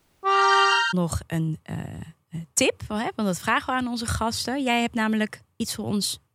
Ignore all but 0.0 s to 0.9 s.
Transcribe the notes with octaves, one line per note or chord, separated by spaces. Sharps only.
G4 A#5 F6 G6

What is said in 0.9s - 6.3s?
nog een tip. Want dat vragen we aan onze gasten. Jij hebt namelijk iets voor ons